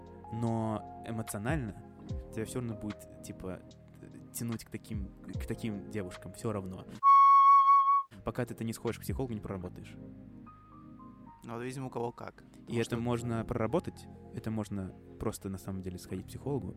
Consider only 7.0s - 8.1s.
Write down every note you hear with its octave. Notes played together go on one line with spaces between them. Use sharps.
C#6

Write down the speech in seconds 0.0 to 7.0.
Но эмоционально тебя все равно будет, типа, тянуть к таким, к таким девушкам все равно.